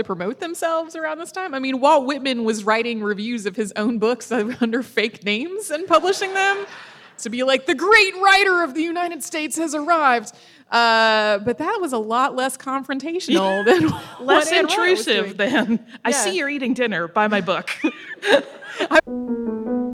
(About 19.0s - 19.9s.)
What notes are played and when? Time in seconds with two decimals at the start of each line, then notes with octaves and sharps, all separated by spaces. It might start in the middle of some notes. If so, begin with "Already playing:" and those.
19.07 B3
19.27 A#3
19.46 A3
19.66 B3